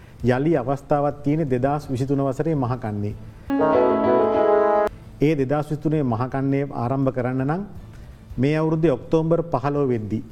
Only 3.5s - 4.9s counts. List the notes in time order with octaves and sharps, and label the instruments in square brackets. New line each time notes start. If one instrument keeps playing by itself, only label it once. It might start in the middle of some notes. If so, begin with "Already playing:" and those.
Already playing: [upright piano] C#4
[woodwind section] D#3 [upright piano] A3
[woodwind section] B2 [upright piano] E4
[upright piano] A3
[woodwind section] B2 [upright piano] E4
[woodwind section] G#3 [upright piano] A3
[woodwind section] G#3 [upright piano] E4